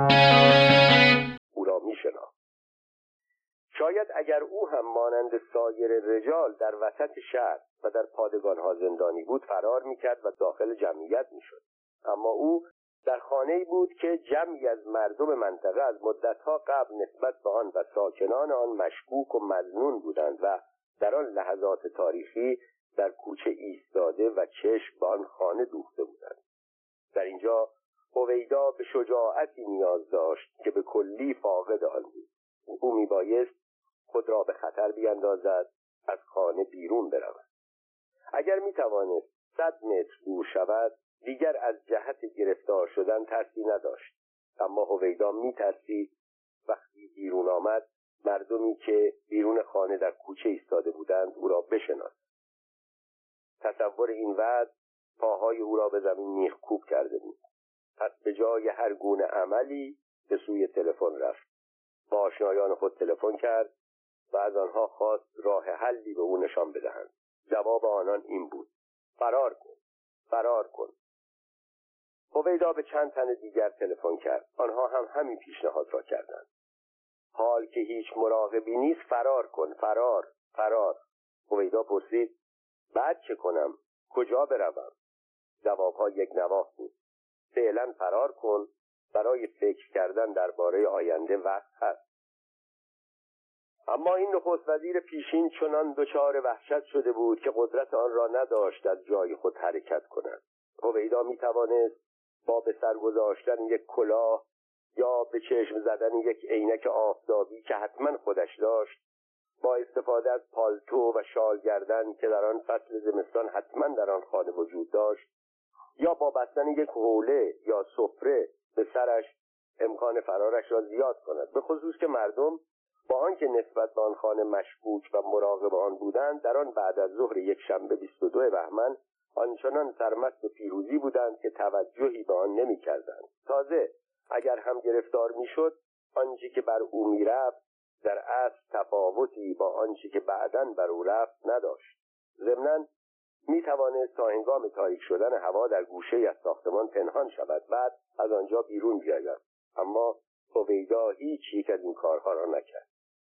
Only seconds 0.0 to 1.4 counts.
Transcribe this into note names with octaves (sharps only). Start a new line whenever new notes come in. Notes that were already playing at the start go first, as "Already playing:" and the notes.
Already playing: C#3
C#4
B3
C#4
C#4
B3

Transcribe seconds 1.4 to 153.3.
او را میشناخت. شاید اگر او هم مانند سایر رجال در وسط شهر و در پادگانها زندانی بود فرار می‌کرد و داخل جمعیت می‌شد. اما او در خانه بود که جمعی از مردم منطقه از مدتها قبل نسبت به آن و ساکنان آن مشکوک و مزنون بودند و در آن لحظات تاریخی در کوچه ایستاده و چشم به آن خانه دوخته بودند. در اینجا هویدا به شجاعتی نیاز داشت که به کلی فاقد آن بود. او میبایست خود را به خطر بیاندازد از خانه بیرون برود. اگر می‌توانست صد متر دور شود دیگر از جهت گرفتار شدن ترسی نداشت. اما هویدا میترسید. وقتی بیرون آمد مردمی که بیرون خانه در کوچه ایستاده بودند او را بشناسد تصور این وضع پاهای او را به زمین میخکوب کرده بود. پس به جای هر گونه عملی به سوی تلفن رفت. با آشنایان خود تلفن کرد و از آنها خواست راه حلی به او نشان بدهند. جواب آنان این بود. فرار کن. فرار کن. هویدا به چند تن دیگر تلفن کرد. آنها هم همین پیشنهاد را کردند. حال که هیچ مراقبی نیست فرار کن. فرار. فرار. هویدا پرسید بعد چه کنم؟ کجا بروم؟ جوابها یک نواخت بود. فعلا فرار کن. برای فکر کردن درباره آینده وقت هست. اما این نخست وزیر پیشین چنان دچار وحشت شده بود که قدرت آن را نداشت از جای خود حرکت کند. هویدا می توانست با به سر گذاشتن یک کلاه یا به چشم زدن یک عینک آفتابی که حتما خودش داشت با استفاده از پالتو و شال گردن که در آن فصل زمستان حتما در آن خانه وجود داشت یا با بستن یک حوله یا سفره به سرش امکان فرارش را زیاد کند. به خصوص که مردم با آنکه نسبت به آن خانه مشکوک و مراقب آن بودند در آن بعد از ظهر یک شنبه 22 بهمن آنچنان سرمست و پیروزی بودند که توجهی به آن نمی‌کردند. تازه اگر هم گرفتار می‌شد آنچه که بر او می‌رفت در اصل تفاوتی با آنچه که بعدا بر او رفت نداشت. ضمنا می توانست تا هنگام تاریک شدن هوا در گوشه از ساختمان پنهان شود بعد از آنجا بیرون بیاید. اما هویدا هیچ یک از این کارها را نکرد.